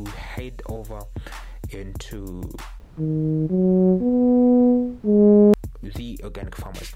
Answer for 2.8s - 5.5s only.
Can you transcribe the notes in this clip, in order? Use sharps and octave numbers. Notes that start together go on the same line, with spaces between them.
D#3
F#3
B3
G#3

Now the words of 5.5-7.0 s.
the organic farmers